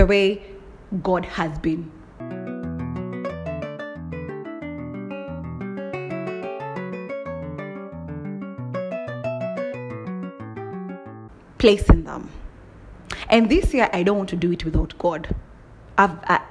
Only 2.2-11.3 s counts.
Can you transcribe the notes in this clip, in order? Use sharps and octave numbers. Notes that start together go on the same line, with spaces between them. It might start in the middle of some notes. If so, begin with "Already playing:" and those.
Already playing: B2 E4
F#3
B3
E2
B2
F#3
B3
C#5
E2 D5
D3 E5
A3 D5
D4 D5
E2
D3 B4
A3 G4
D4 E4
E2 D4
B2
G3
C#4
E2
B2
G3
C#4
C#3 F#4
F#3 E4
A3 F#4
C#4 G4
C#3 A4
F#3 B4
A3 B4
C#4 C#5
E2 C#5
D3
G3 D5
C#4
E2
D3
G3
C#4
B2
F#3 C#5
B3 E5
B2 D5
B2 E5
F#3 E5
B3 C#5
B2 B4
A2
F#3
C#4
A2
A2 G4
F#3
C#4
A2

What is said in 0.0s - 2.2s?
way God has been